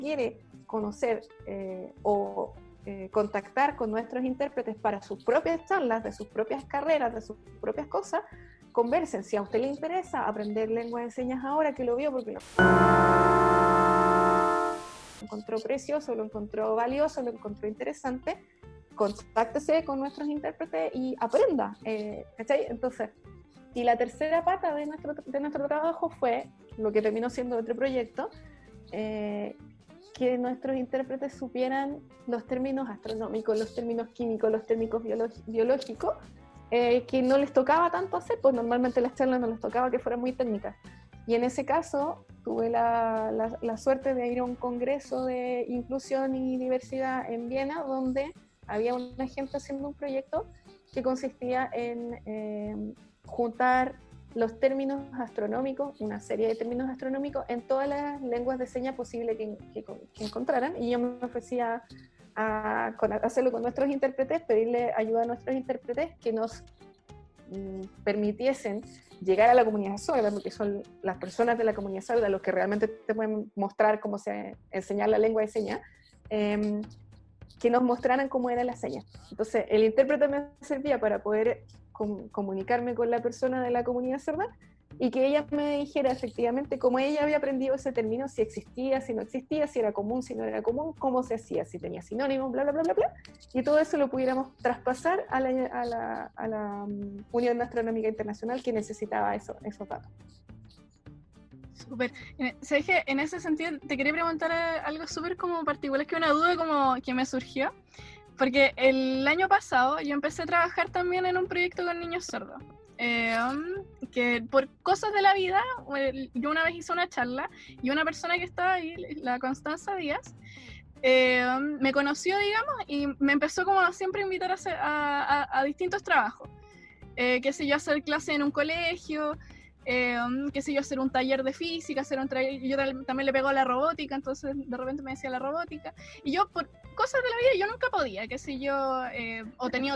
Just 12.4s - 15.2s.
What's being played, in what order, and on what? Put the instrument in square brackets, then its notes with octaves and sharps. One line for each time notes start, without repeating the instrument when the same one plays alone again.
[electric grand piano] C2 F#3 F#6 [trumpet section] D#4 F4 A4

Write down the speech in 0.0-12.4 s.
quiere conocer eh, o eh, contactar con nuestros intérpretes para sus propias charlas, de sus propias carreras, de sus propias cosas, conversen. Si a usted le interesa aprender lengua de señas ahora, que lo vio porque lo